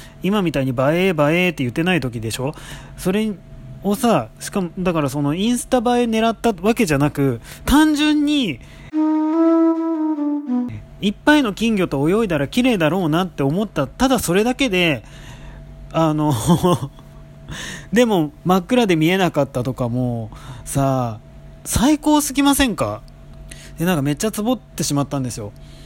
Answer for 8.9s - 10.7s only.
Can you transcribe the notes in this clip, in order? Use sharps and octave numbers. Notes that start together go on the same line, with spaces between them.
D#4
E4
E4
D#4
D4
B3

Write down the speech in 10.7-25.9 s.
いっぱいの金魚と泳いだら綺麗だろうなって思った、ただそれだけで、あのでも真っ暗で見えなかったとかも、さ、最高すぎませんか？で、なんかめっちゃつぼってしまったんですよ。